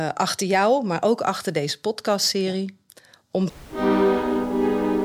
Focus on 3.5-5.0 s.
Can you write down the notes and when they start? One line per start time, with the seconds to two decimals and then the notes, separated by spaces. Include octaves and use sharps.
3.75 G3 B3 D#4 G4
4.12 G#4
4.50 G3 B3 D#4 G#4